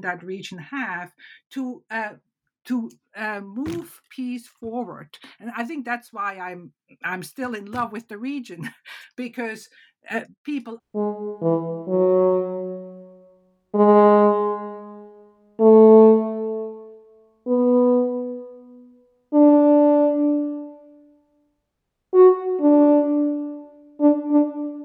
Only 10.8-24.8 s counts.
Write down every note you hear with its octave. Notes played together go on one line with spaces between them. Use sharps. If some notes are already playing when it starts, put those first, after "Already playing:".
G#3
E3
F#3
G#3
A3
B3
D4
F#4
D4
D4
D4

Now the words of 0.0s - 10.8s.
that region have to uh, to uh, move peace forward and i think that's why i'm i'm still in love with the region because uh, people